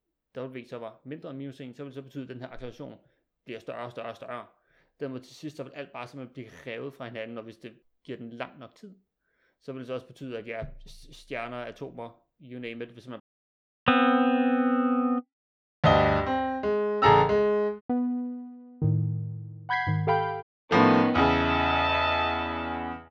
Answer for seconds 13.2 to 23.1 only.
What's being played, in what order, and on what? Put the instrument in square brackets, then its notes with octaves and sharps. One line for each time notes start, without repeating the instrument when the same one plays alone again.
[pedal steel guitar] B3 C4
[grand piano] D2 G2 D#5 G7
C4
G#3
A1 C#3 G#4 A4 A#5 E6
G#3
[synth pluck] B3
A2 D#3
F#5 B5 G6 G#6 B6 C7
G#2 D#3
G4 A4 F5 G5 B5 G6
[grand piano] A2 F3 A3 [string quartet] D#3 B3 C#4
[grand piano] E2 C#3 [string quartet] D#5 E5 A5